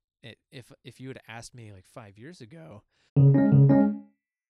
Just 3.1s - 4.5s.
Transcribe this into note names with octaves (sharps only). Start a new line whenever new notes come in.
C#3
G#3 C#4
C#3
G#3 C#4